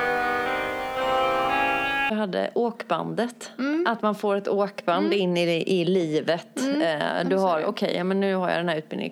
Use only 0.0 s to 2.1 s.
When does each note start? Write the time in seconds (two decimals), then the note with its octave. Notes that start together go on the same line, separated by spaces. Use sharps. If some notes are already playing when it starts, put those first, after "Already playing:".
Already playing: G2 D#3 G3 B3
0.44 C4
0.96 C#3 E3 G3 A#3 C4
1.48 C#4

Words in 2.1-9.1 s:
hade åkbandet. Att man får ett åkband in i, i livet. Eh, du har, okej, ja, men nu har jag den här utbildningen,